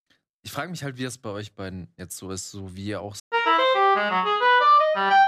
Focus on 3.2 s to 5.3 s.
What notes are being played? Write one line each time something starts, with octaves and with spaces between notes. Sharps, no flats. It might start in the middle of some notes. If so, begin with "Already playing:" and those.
A#4
E4
C5
G4
G#3
F#3
G#4
B4
D5
D#5
G3
G5